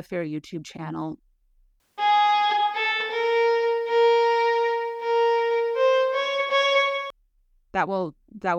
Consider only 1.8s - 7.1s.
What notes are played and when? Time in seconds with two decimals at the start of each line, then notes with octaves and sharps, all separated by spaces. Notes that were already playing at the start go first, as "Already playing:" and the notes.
1.99 G#4
2.75 A4
3.12 A#4
3.88 A#4
5.01 A#4
5.76 C5
6.14 C#5
6.51 C#5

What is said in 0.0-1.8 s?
Fair YouTube channel.